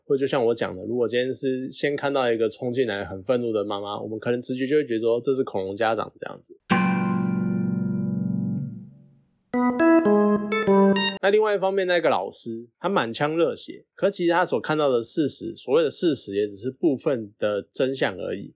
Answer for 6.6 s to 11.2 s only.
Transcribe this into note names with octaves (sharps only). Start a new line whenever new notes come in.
C#2 A#2 F#3 B4 G5 C6
B3
E4
G#3
A4
G3
A#5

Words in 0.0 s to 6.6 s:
或者就像我讲的，如果今天是先看到一个冲进来很愤怒的妈妈，我们可能直觉就会觉得说这是恐龙家长这样子。